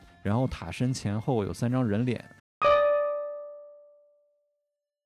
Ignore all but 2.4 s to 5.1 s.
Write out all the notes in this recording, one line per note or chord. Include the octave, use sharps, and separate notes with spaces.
D5 D6 D#6